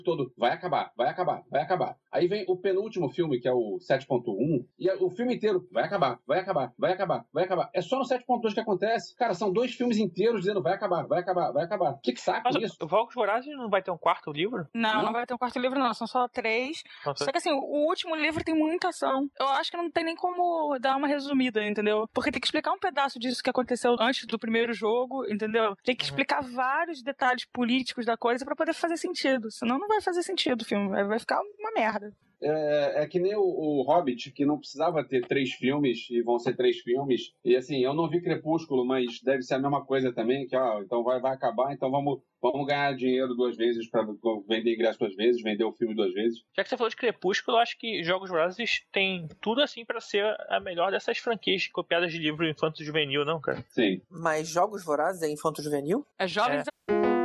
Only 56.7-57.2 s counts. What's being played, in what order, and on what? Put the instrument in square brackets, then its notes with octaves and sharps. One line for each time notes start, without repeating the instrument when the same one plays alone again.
[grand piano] G#3 [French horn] F4
[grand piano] B3